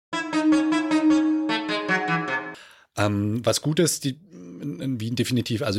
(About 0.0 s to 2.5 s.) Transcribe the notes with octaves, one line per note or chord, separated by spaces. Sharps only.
E4
D#4
C#4
E4
D#4
C#4
A3
G#3
F#3
E3
C3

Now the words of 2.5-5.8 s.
Ähm, was gut ist, die in Wien definitiv, also